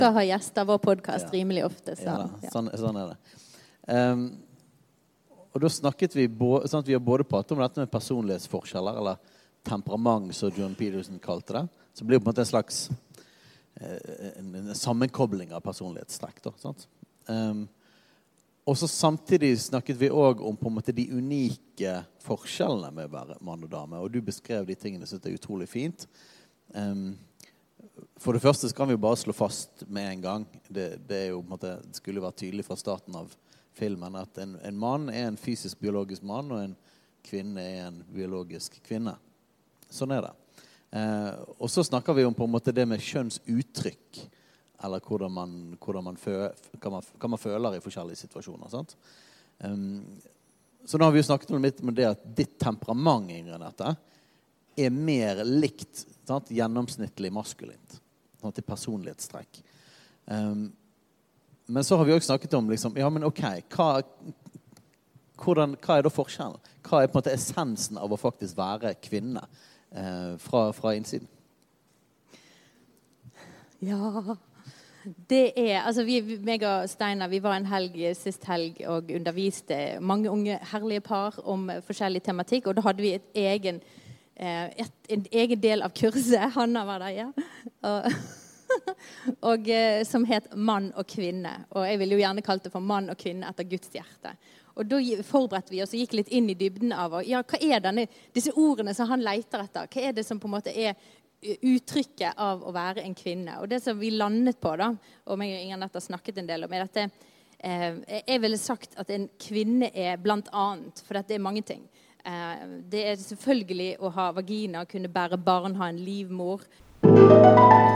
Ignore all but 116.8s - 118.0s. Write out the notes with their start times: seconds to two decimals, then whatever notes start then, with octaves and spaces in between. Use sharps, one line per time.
117.03 A2 G3 B3 A4
117.16 G4
117.30 D#5
117.43 F#5
117.57 B5
117.71 A5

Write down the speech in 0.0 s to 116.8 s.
Dere har gjester vår podkast ja. rimelig ofte. Så. Ja, da, Sånn, sånn, er det. Um, og da snakket vi sånn at vi har både pratet om dette med personlighetsforskjeller, eller temperament, som John Peterson kalte det. Så blir det på en måte en slags eh, en, en sammenkobling av personlighetstrekk. Um, og så Samtidig snakket vi òg om på en måte de unike forskjellene med å være mann og dame. Og du beskrev de tingene som er utrolig fint. Um, for det første så kan vi jo bare slå fast med en gang det, det, jo, måte, det skulle vært tydelig fra starten av filmen at en, en mann er en fysisk biologisk mann, og en kvinne er en biologisk kvinne. Sånn er det. Eh, og så snakker vi om på en måte det med kjønnsuttrykk. Eller hvordan man, hvordan man, føler, hva, man, hva man, føler i forskjellige situasjoner. Sant? Um, så nå har vi jo snakket litt om det at ditt temperament Ingrid, er mer likt sant? gjennomsnittlig maskulint. Sant? Til personlighetstrekk. Um, men så har vi òg snakket om liksom, ja, men ok, hva, hvordan, hva er da forskjellen? Hva er på en måte essensen av å faktisk være kvinne eh, fra, fra innsiden? Ja det er, altså vi, meg og Steinar vi var en helg sist helg og underviste mange unge herlige par om forskjellig tematikk. Og da hadde vi et egen, eh, et, en egen del av kurset. Hanna var der, ja. Og, og, eh, som het 'Mann og kvinne'. Og jeg ville jo gjerne kalt det for 'Mann og kvinne etter Guds hjerte'. Og Da forberedte vi oss og gikk litt inn i dybden av ja, hva er denne, disse ordene som han leter etter. Hva er det som på en måte er uttrykket av å være en kvinne. Og det som vi landet på, da, og meg og Inger har snakket en del om, er dette eh, Jeg ville sagt at en kvinne er blant annet, for dette er mange ting. Eh, det er selvfølgelig å ha vagina, kunne bære barn, ha en livmor,